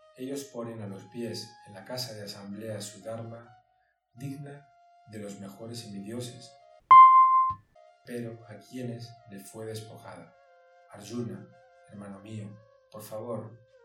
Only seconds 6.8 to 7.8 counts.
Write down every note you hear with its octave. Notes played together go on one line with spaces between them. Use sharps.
C6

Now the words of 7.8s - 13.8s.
pero a quienes le fue despojada. Arjuna, hermano mío, por favor,